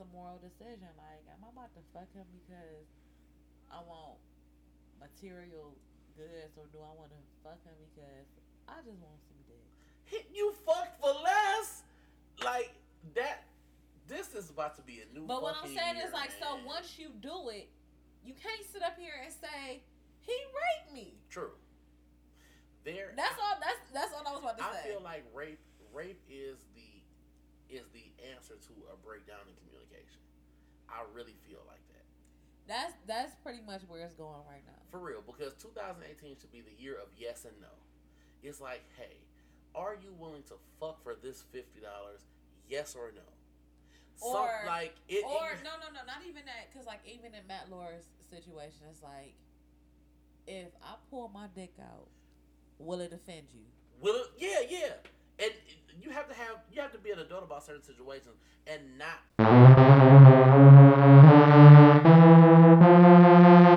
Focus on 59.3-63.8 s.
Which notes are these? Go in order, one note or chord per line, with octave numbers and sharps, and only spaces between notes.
A2
B2
C3
C3
C#3
C3
C#3
C3
C#3
D#3
D3
E3
F3